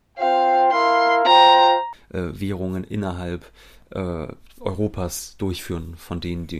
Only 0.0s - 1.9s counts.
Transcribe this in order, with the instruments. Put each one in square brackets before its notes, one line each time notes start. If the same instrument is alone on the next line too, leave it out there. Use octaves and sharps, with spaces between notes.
[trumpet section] C4 F4 C5 G5 [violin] F5
[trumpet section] E4 A#4 F5 [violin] C6
[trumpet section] F4 C5 G5 [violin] A#5